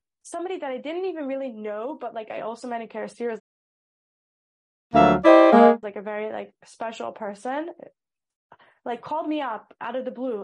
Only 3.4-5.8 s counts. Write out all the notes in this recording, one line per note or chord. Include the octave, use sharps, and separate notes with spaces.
D2 F3 F#3 A#3 E5 F5
E4 G4 C5 D5 D#5
G#3 A#3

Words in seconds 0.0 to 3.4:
somebody that I didn't even really know, but like I also met in Kerister as